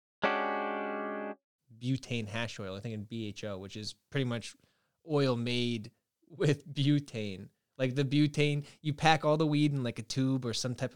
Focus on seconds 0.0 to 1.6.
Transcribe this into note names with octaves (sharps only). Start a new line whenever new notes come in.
G#3 C#4 D4 F#4 G4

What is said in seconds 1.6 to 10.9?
butane hash oil. They're thinking BHO, which is pretty much oil made with butane. Like the butane, you pack all the weed in like a tube or some type